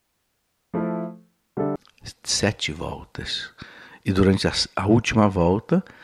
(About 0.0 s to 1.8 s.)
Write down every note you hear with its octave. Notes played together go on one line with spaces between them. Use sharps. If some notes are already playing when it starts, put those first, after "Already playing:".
F3 A3 E4
D3 G3 D4 A4 E5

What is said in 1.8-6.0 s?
sete voltas. E durante a, última volta,